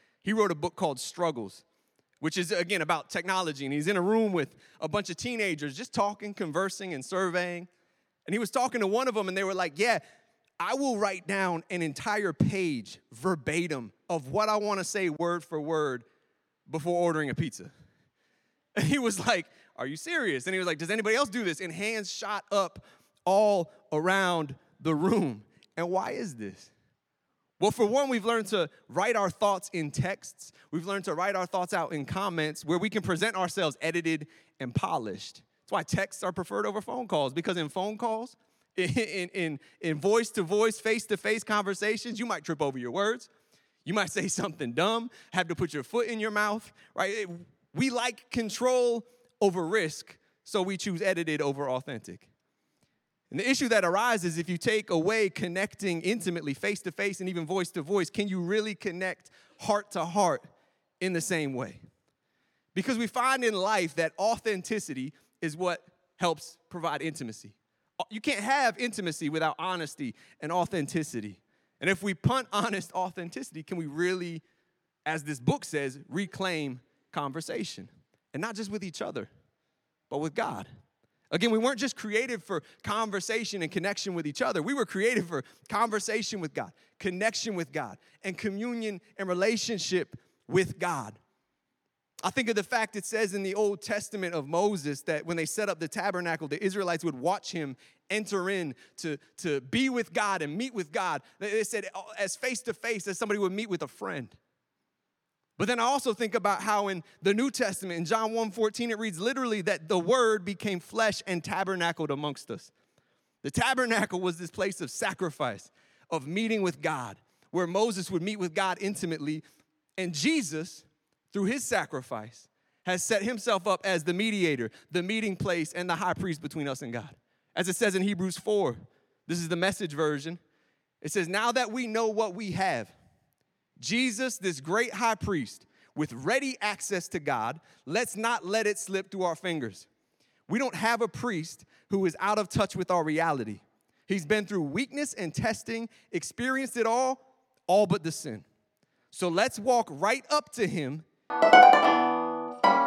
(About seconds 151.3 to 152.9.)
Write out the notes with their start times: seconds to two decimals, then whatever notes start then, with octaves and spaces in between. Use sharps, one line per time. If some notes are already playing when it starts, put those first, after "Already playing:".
Already playing: E3 B3 D4
151.42 E5
151.53 F#5
151.63 G5
151.73 D5
151.83 E3 B3 D4
152.63 G3 A#3 C#4 B5